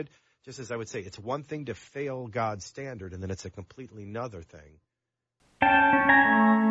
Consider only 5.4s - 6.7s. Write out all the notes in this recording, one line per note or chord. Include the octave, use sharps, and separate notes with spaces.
C#4 G5 A5
C#4
G#5 A#5
A3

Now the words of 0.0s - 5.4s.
it. Just as I would say, it's one thing to fail God's standard and then it's a completely another thing